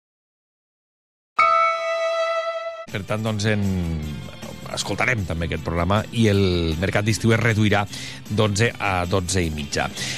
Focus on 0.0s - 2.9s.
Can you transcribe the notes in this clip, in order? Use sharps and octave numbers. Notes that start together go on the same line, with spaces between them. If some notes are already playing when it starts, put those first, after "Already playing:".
E5 D#6 E6 C#7